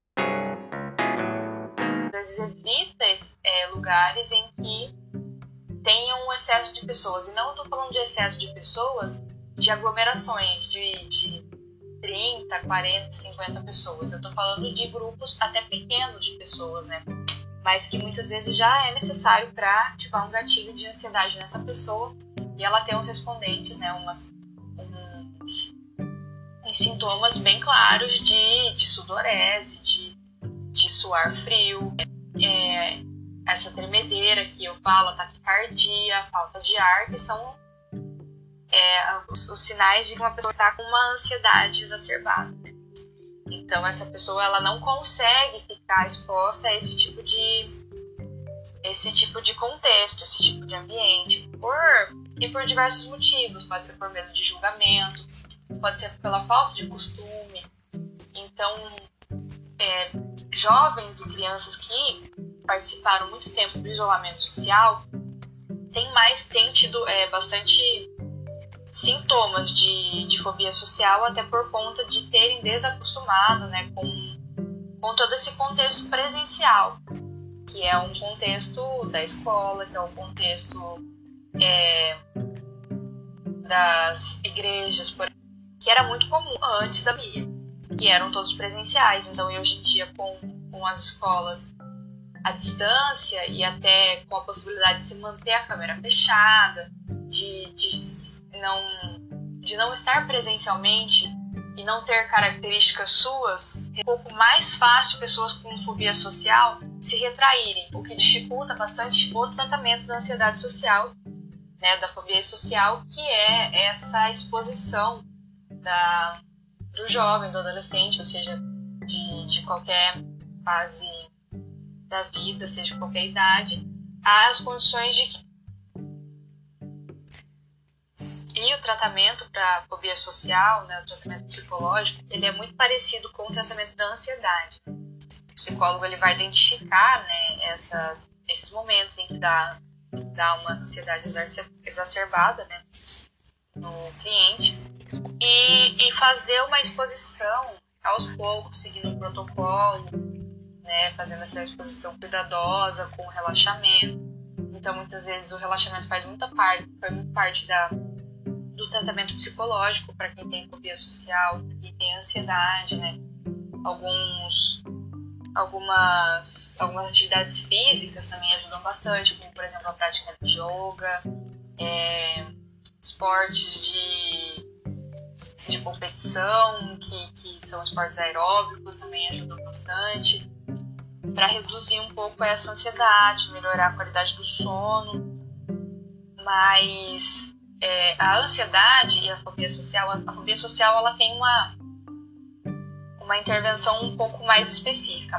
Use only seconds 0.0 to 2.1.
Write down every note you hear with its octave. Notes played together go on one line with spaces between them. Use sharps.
C2 G2 F#3 G#4 C#5
C#2
B2 E3 G#3 C#4 F4 G#4
A1 E2 A2 F#3
G#2 B2 D#3 A#3